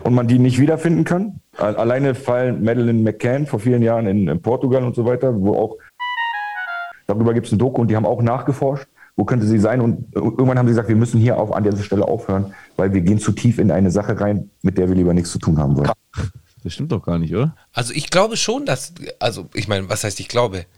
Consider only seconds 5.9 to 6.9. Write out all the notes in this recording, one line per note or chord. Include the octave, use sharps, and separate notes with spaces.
B5
A#5
G#5
F#5
F5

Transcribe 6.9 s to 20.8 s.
darüber gibt es ein Doku und die haben auch nachgeforscht, wo könnte sie sein und irgendwann haben sie gesagt, wir müssen hier auf, an dieser Stelle aufhören, weil wir gehen zu tief in eine Sache rein, mit der wir lieber nichts zu tun haben wollen. Das stimmt doch gar nicht, oder? Also ich glaube schon, dass, also ich meine, was heißt ich glaube?